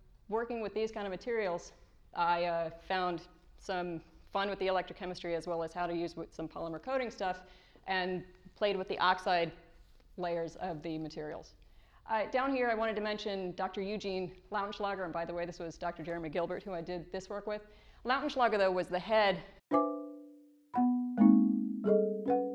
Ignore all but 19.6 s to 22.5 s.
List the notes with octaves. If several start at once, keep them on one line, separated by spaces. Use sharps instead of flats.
D4 B4 C5 E5 G#5 D6
B3 F#5 B5
G#3 A#3 C4 D#4
G3 G#4 A4 D#5
C#4 B4 F#5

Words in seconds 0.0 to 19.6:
working with these kind of materials, I uh, found some fun with the electrochemistry as well as how to use some polymer coating stuff and played with the oxide layers of the materials. Uh, down here, I wanted to mention Dr. Eugene Lautenschlager, and by the way, this was Dr. Jeremy Gilbert who I did this work with. Lautenschlager, though, was the head